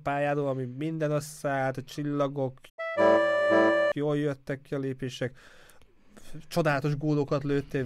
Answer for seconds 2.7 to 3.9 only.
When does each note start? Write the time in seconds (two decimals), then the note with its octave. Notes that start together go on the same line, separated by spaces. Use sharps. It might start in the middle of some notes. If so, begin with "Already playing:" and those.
2.79 E5
2.97 A2 G3 E4 D5
3.49 A2 G3 E4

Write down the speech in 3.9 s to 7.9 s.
jól jöttek ki a lépések, csodálatos gólokat lőttél,